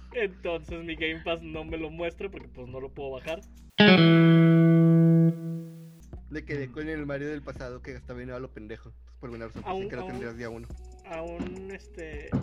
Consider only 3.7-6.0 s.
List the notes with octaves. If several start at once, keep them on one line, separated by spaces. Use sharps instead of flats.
G#3
F#3
E3